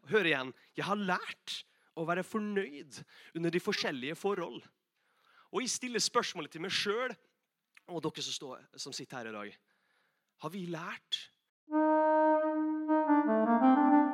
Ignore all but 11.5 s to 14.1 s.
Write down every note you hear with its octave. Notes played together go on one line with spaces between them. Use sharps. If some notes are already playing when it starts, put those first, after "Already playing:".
D#4
D#4
D4
A3
A#3
C4
D4
D4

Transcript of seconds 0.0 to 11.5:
Hør igjen. Jeg har lært å være fornøyd under de forskjellige forhold. Og jeg stiller spørsmålet til meg sjøl og dere som, står, som sitter her i dag. Har vi lært